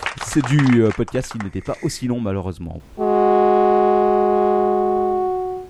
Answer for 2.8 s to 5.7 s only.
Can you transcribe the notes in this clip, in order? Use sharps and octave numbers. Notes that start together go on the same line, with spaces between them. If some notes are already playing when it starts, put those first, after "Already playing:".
G#3 F#4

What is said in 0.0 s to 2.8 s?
C'est du euh, podcast qui n'était pas aussi long malheureusement.